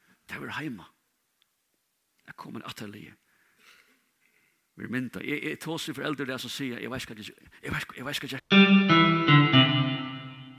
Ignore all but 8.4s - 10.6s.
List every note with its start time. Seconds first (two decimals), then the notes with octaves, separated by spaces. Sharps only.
8.52 G3
8.89 E3
9.28 D3
9.53 C3